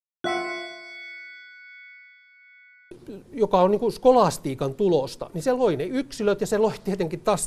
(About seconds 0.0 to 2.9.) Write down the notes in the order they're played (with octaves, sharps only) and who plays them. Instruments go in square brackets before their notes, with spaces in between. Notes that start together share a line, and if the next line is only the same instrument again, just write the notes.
[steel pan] F4 E5 F#5 [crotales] F#6 B6 C#7